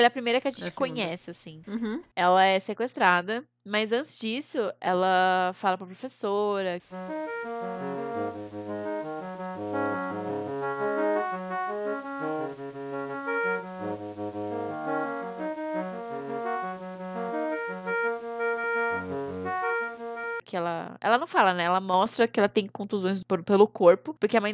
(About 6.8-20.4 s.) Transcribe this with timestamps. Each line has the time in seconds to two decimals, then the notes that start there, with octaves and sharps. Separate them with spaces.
6.91 F#3
7.08 D#4
7.26 A#4
7.44 A#3
7.61 F#3
7.79 C#3
7.97 A#3
8.14 G#2
8.33 G#2
8.50 G#2
8.68 G#3
8.85 D#4
9.03 D#3
9.20 F#3
9.38 F#3
9.56 G#2
9.73 C#4
9.91 F#3
10.09 G#2
10.26 C#3
10.45 C#3
10.61 C#4
10.80 G#3
10.97 D#4
11.15 F#4
11.32 F#3
11.50 F#4
11.68 G#3
11.85 C#4
12.03 C#4
12.20 D#3
12.38 C#3
12.56 C#3
12.73 C#3
12.92 C#4
13.08 C#4
13.27 A#4
13.44 F#3
13.62 F#3
13.80 G#2
13.98 G#2
14.16 G#2
14.33 G#2
14.50 A#3
14.68 D#3
14.86 C#4
15.04 A#3
15.21 F#3
15.39 D#4
15.56 D#4
15.74 F#3
15.92 A#3
16.10 C#3
16.28 A#3
16.45 F#4
16.62 F#3
16.80 F#3
16.98 F#3
17.15 A#3
17.33 D#4
17.51 A#4
17.68 F#3
17.86 A#4
18.03 A#3
18.21 A#3
18.39 A#4
18.57 A#4
18.75 A#3
18.91 F#2
19.09 C#3
19.27 F#2
19.45 F#4
19.62 A#4
19.81 A#3
19.98 A#3
20.16 A#4